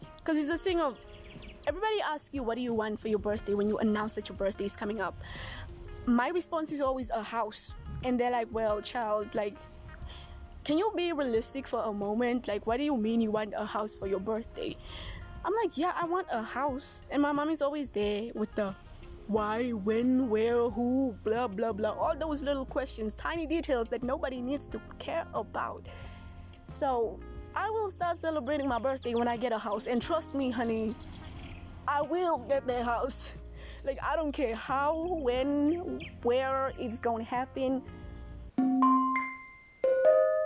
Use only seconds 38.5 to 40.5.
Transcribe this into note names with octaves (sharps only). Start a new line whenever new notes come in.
C4
C6
C7
C5
D#5